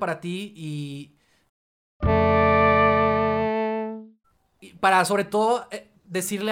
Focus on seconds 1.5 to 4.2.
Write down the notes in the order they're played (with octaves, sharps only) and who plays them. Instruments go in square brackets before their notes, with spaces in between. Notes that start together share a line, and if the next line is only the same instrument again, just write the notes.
[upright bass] F2 C#3 [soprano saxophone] A3 [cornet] D5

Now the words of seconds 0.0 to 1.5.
para ti y,